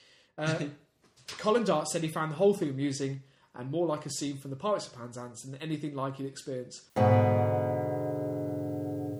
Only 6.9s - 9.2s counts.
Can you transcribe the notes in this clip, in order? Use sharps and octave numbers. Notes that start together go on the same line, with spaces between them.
G#2 B2 D3